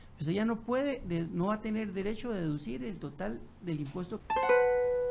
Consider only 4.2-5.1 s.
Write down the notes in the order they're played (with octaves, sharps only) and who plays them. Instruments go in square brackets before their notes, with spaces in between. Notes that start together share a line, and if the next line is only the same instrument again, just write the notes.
[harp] A5
C5
F#5
B4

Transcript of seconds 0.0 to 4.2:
Pues ella no puede, no va a tener derecho a deducir el total del impuesto